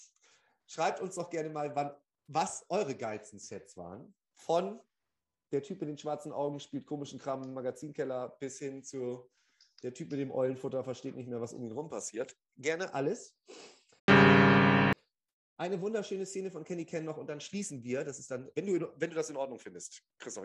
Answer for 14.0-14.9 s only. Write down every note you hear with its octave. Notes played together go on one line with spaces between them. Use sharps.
G#1 C#3 G3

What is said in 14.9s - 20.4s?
Eine wunderschöne Szene von Kenny Ken noch und dann schließen wir. Das ist dann, wenn du, wenn du das in Ordnung findest, Christoph.